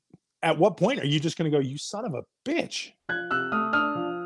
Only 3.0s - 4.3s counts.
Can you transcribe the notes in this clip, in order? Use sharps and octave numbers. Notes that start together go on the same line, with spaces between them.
F3 F#6 G#6
C3 E6 F#6
A3 D#6 F6
D4 D#6 F6
F3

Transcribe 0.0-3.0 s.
at what point are you just going to go, you son of a bitch?